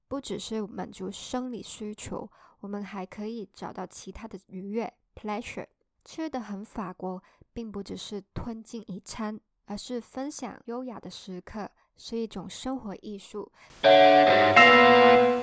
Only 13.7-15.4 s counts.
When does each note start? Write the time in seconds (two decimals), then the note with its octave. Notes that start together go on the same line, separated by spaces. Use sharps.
13.84 D3 C#5 E5 F#5
14.27 E2 G#2 G3 F#4 C5
14.56 A#2 B3 F4 F5 E6 A#6 E7 F7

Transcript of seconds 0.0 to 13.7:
不只是满足生理需求，我们还可以找到其他的愉悦 （pleasure）。吃的很法国，并不只是吞进一餐，而是分享优雅的时刻，是一种生活艺术，